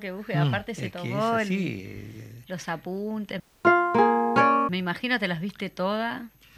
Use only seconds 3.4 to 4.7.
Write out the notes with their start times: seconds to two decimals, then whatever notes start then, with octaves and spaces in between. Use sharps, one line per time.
3.65 F4 F5
3.94 A#3 G#4
4.36 C#4 C#5 D5